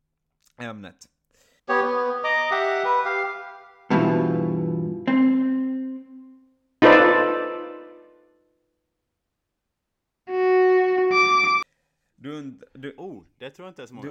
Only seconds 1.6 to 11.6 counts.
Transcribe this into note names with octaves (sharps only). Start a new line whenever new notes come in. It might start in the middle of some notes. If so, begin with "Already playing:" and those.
B3 G4 C#5
B3
D#5 A#5 D6
G4 E5 F#5
B4
G4 F5
G2 B2 E3 F3
C4
D#4 F4 A4 B4 C5 D5
F#4
D6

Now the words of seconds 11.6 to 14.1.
Du, und, du, Oh, det tror jag inte är så många.